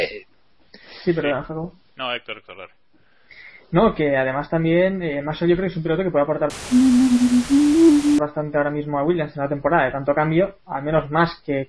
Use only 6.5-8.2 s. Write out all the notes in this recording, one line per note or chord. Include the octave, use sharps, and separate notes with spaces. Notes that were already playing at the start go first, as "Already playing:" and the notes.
B3
C4
B3
C4
B3
B3
B3
C#4
D4
E4
D4
D4